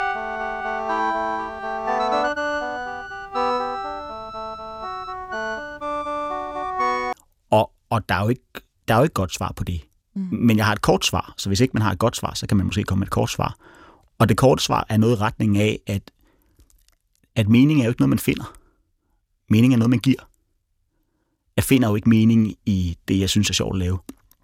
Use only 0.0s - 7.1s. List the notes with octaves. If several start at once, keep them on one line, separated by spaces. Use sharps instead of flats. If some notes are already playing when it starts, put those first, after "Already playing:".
Already playing: G4 F#5
A3
G4
A3
E4 G5
A3
G4
A3
B3 A5
E6
D4 E6
F#6
D4 F#6
B3
G4
G4
B3 E6
G4
D4
A3
A3
A3
F#4
F#4
A3 F#6
D4
D4 D6
D4
F#4
F#4
B3 C#6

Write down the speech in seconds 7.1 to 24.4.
Og, og der, er jo ikke, der er jo ikke godt svar på det. Mm. Men jeg har et kort svar, så hvis ikke man har et godt svar, så kan man måske komme med et kort svar. Og det korte svar er noget i retning af, at, at mening er jo ikke noget, man finder. Mening er noget, man giver. Jeg finder jo ikke mening i det, jeg synes er sjovt at lave.